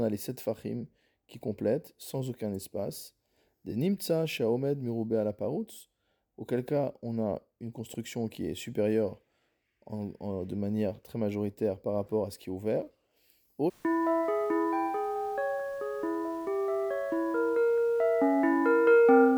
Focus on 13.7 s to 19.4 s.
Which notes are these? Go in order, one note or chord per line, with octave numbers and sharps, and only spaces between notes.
E4
E5
G#4
E4
G5
G#4
G5
C#5
C#5
G#4
E4
E5
G4
E5
C#5
E4
A#4
A#4
A#4
E5
C#4
E4
A#4
A#4
C4